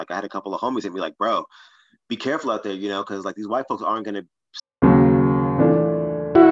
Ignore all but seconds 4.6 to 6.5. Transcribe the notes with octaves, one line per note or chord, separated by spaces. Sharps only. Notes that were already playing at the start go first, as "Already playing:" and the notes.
D#2 C#3 F#3
E3 A3 D4 F4
E4 F#4